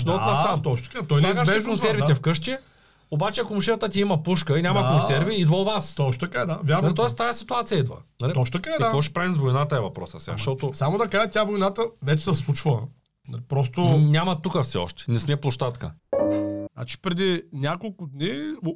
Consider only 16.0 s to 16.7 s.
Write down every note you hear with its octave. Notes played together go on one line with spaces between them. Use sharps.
C#5
G#2 D5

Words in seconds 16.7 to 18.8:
Значи преди няколко дни